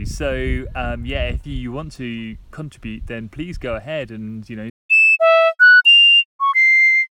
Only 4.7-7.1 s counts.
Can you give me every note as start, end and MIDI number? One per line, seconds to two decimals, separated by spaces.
4.90 5.15 100
5.20 5.48 76
5.60 5.80 90
5.85 6.20 101
6.40 6.54 85
6.55 7.02 96